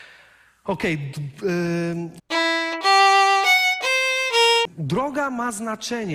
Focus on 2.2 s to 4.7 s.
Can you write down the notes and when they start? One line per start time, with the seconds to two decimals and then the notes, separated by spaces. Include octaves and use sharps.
2.30 E4
2.82 G4
3.45 F#5
3.82 C5
4.32 A#4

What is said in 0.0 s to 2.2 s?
Okej, okay,